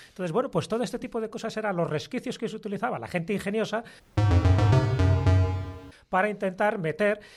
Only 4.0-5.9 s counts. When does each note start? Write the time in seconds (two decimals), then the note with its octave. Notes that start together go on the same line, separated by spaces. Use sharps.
4.17 G#2
4.31 F2
4.44 F#2
4.58 G#2
4.72 C3
4.99 F#2
5.26 F#2